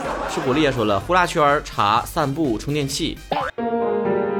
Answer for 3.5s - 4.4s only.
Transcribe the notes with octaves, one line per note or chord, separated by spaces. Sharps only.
A#3
G#3
G3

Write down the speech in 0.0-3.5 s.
是古丽也说了，呼啦圈茶散步充电器。